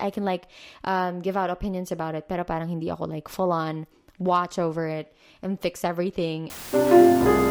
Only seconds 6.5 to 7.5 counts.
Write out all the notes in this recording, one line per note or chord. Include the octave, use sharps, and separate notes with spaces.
C3 D4
F4
C3
C2
G#4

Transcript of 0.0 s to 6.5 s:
I can like um, give out opinions about it. Pero parang hindi ako like full on watch over it and fix everything.